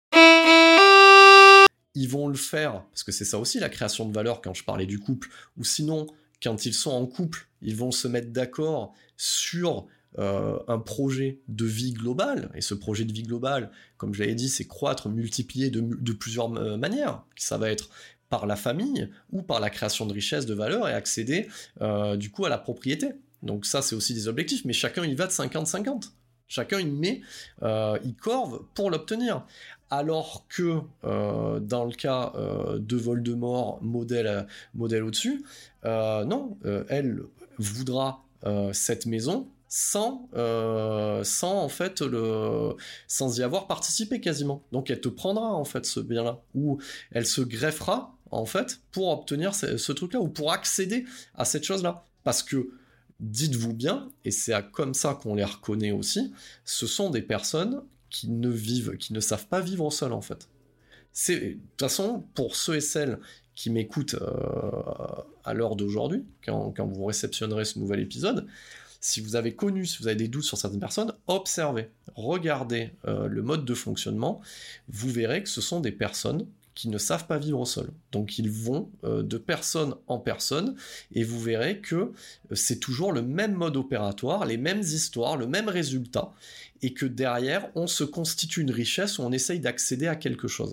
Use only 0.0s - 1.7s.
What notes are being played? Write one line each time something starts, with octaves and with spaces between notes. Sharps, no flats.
E4
E4
G4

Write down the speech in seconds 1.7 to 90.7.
ils vont le faire, parce que c'est ça aussi la création de valeur quand je parlais du couple, ou sinon, quand ils sont en couple, ils vont se mettre d'accord sur euh, un projet de vie globale, et ce projet de vie globale, comme je l'avais dit, c'est croître, multiplier de, plusieurs euh, manières. Ça va être par la famille ou par la création de richesses, de valeurs et accéder euh, du coup à la propriété. Donc ça, c'est aussi des objectifs, mais chacun y va de 50-50. Chacun y met, il corve pour l'obtenir. Alors que dans le cas de Voldemort, modèle, modèle au-dessus, non, elle voudra cette maison sans, euh, sans en fait le, sans y avoir participé quasiment. Donc elle te prendra en fait ce bien-là, ou elle se greffera en fait pour obtenir ce, truc-là ou pour accéder à cette chose-là. Parce que dites-vous bien, et c'est comme ça qu'on les reconnaît aussi, ce sont des personnes qui ne vivent, qui ne savent pas vivre seules en fait. De toute façon pour ceux et celles qui m'écoutent euh, à l'heure d'aujourd'hui, quand, quand vous réceptionnerez ce nouvel épisode, si vous avez connu, si vous avez des doutes sur certaines personnes, observez, regardez euh, le mode de fonctionnement, vous verrez que ce sont des personnes qui ne savent pas vivre au sol. Donc ils vont euh, de personne en personne et vous verrez que euh, c'est toujours le même mode opératoire, les mêmes histoires, le même résultat et que derrière on se constitue une richesse où on essaye d'accéder à quelque chose